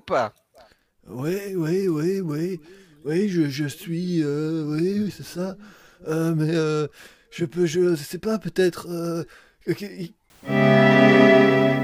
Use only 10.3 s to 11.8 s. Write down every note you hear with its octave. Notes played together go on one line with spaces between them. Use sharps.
C#3 G#3 B3 G4 E5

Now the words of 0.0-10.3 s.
pas? Oui, oui, oui, oui. Oui, je, je suis. euh, oui, c'est ça. Euh, mais euh, je peux. Je sais pas, peut-être. euh, il,